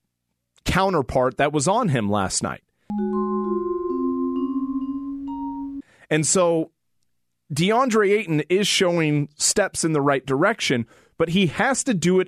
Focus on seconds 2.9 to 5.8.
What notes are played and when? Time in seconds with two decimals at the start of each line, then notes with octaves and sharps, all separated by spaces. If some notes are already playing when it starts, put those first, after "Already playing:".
Already playing: G#3
2.98 F#4
3.13 C6
3.44 F4
3.90 C4
4.36 C#4
4.81 C#4
5.27 C#4 A#5